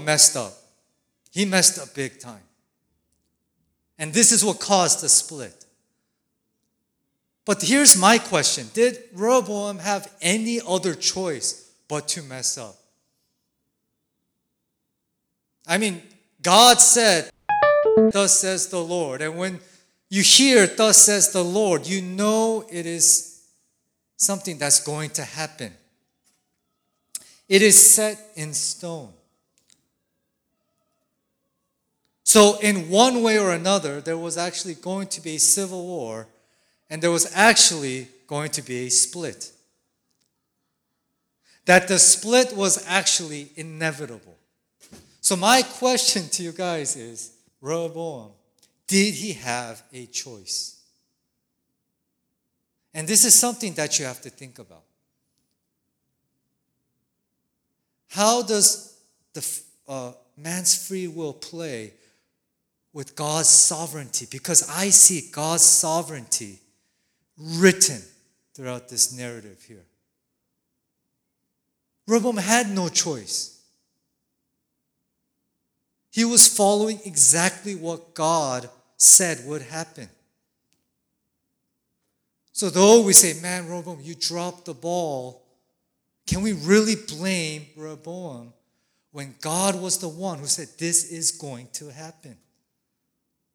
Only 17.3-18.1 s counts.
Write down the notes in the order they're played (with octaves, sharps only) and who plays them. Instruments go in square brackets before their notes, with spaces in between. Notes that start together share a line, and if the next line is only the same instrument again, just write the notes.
[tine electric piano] G#5
D5
A4
A3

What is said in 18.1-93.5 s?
Thus says the Lord. And when you hear, Thus says the Lord, you know it is something that's going to happen. It is set in stone. So, in one way or another, there was actually going to be a civil war, and there was actually going to be a split. That the split was actually inevitable. So, my question to you guys is Rehoboam, did he have a choice? And this is something that you have to think about. How does the uh, man's free will play with God's sovereignty? Because I see God's sovereignty written throughout this narrative here. Rehoboam had no choice. He was following exactly what God said would happen. So, though we say, man, Rehoboam, you dropped the ball, can we really blame Rehoboam when God was the one who said, this is going to happen?